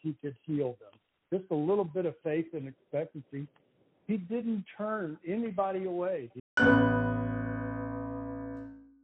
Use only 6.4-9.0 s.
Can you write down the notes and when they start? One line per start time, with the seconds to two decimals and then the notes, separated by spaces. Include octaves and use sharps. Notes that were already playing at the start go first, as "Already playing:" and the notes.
6.57 A1 B3 F#6